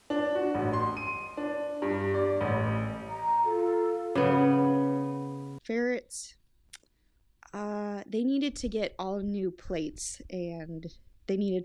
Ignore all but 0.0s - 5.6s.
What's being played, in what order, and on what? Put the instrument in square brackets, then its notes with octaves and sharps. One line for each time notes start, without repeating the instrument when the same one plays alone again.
[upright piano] D4
F#4
A1
C6
D#7
D4
G2
D5
A1
[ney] A#5
[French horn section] F4 [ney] A4
[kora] C#3 B3